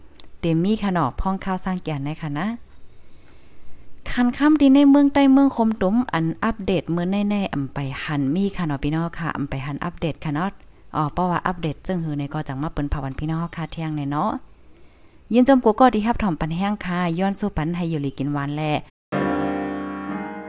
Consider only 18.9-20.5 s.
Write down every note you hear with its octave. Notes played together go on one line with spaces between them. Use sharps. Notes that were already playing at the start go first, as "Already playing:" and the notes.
D#2 D3 G3 C4 F4
D#3 G#3 D#4 G#4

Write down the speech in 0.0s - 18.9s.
เต็มมีค่ะเนาะพ่องข้าวสร้างเกียรติในค่ะนะคันค่ำดีในเมืองใต้เมืองคมตุ้มอันอัปเดตเมื่อแน่ๆอำไปหันมีค่ะเนาะพี่น้องค่ะอำไปหันอัปเดตค่ะเนาะอ๋อเพราะว่าอัปเดตจึงหือในก็จังมาเปิ้นภาวันพี่น้องค่ะเที่ยงในเนาะยินจมกูก็ที่ฮับถ่อมปันแห้งค่ะย้อนสู้ปันให้อยู่ลีกินหวานแล